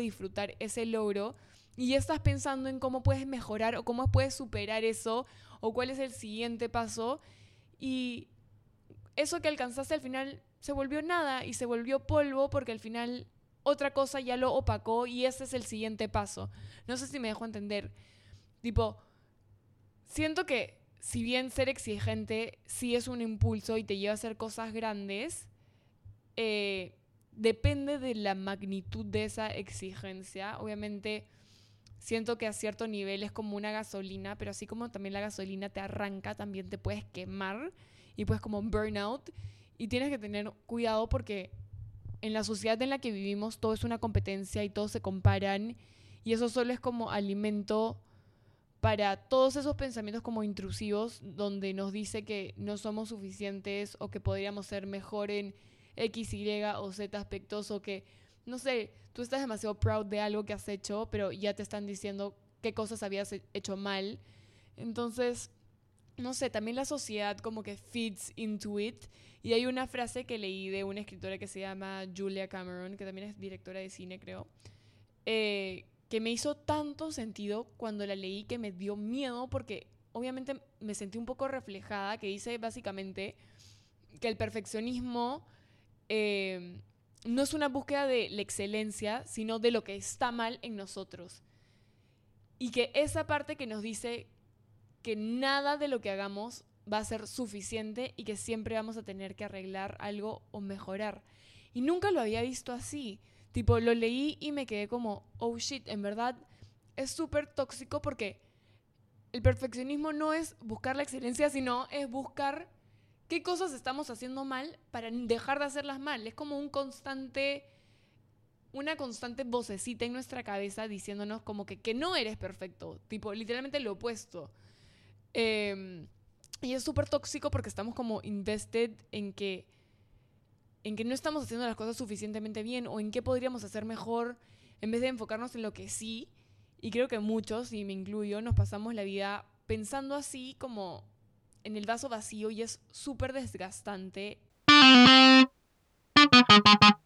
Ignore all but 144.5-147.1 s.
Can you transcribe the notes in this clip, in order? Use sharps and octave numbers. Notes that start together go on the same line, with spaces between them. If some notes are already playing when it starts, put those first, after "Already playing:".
D4
C4
B3
C4
D4
B3
G#3
G#3
G#3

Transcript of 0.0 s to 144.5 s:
disfrutar ese logro. Y estás pensando en cómo puedes mejorar o cómo puedes superar eso o cuál es el siguiente paso. Y eso que alcanzaste al final se volvió nada y se volvió polvo porque al final otra cosa ya lo opacó y ese es el siguiente paso. No sé si me dejo entender. Tipo, siento que si bien ser exigente sí es un impulso y te lleva a hacer cosas grandes, eh, depende de la magnitud de esa exigencia. Obviamente siento que a cierto nivel es como una gasolina, pero así como también la gasolina te arranca, también te puedes quemar y puedes como burnout. Y tienes que tener cuidado porque en la sociedad en la que vivimos todo es una competencia y todos se comparan y eso solo es como alimento para todos esos pensamientos como intrusivos donde nos dice que no somos suficientes o que podríamos ser mejor en X, Y o Z aspectos o que, no sé, tú estás demasiado proud de algo que has hecho, pero ya te están diciendo qué cosas habías hecho mal. Entonces, no sé, también la sociedad como que feeds into it. Y hay una frase que leí de una escritora que se llama Julia Cameron, que también es directora de cine, creo, eh, que me hizo tanto sentido cuando la leí que me dio miedo porque obviamente me sentí un poco reflejada, que dice básicamente que el perfeccionismo eh, no es una búsqueda de la excelencia, sino de lo que está mal en nosotros. Y que esa parte que nos dice que nada de lo que hagamos va a ser suficiente y que siempre vamos a tener que arreglar algo o mejorar. Y nunca lo había visto así. Tipo, lo leí y me quedé como, oh shit, en verdad es súper tóxico porque el perfeccionismo no es buscar la excelencia, sino es buscar qué cosas estamos haciendo mal para dejar de hacerlas mal. Es como un constante, una constante vocecita en nuestra cabeza diciéndonos como que, que no eres perfecto. Tipo, literalmente lo opuesto. Em, y es súper tóxico porque estamos como invested en que, en que no estamos haciendo las cosas suficientemente bien o en qué podríamos hacer mejor en vez de enfocarnos en lo que sí. Y creo que muchos, y me incluyo, nos pasamos la vida pensando así como en el vaso vacío y es súper desgastante